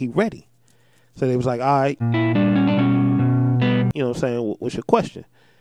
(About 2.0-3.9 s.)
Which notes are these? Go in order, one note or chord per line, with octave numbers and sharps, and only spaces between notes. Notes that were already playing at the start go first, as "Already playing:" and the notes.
Already playing: A#2
E4
G3 D4
C#4
D4
B2 C#4
B2
G3 B3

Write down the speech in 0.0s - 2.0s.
he ready. So they was like, all right,